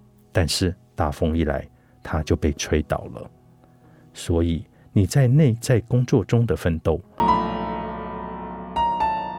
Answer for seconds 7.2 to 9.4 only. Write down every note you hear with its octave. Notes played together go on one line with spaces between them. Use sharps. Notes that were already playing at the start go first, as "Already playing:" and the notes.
Already playing: B1 A#2 F3 A3 A#5
B5
A#5
A5